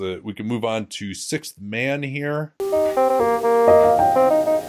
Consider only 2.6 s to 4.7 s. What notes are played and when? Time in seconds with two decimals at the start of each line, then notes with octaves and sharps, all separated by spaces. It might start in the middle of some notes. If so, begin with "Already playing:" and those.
Already playing: G4
2.72 D#4
2.97 C4
3.10 C4
3.19 A#3 A#4
3.44 A#3
3.68 D#5
3.83 F5
3.99 G5
4.16 C4
4.30 D#4
4.46 D#4